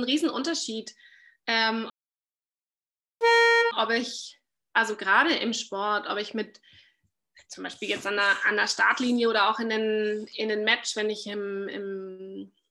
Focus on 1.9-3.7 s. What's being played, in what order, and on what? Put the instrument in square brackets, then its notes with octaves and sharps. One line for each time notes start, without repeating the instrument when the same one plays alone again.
[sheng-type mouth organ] A#4